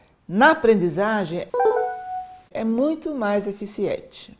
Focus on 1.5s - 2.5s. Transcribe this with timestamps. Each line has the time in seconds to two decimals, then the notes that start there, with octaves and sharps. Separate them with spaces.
1.54 B4
1.60 G5
1.65 A4
1.71 B4
1.76 F#5